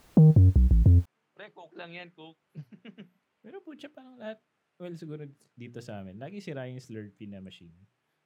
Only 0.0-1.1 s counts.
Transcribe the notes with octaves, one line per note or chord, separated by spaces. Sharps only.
D#3
F#2
B1
A1
F2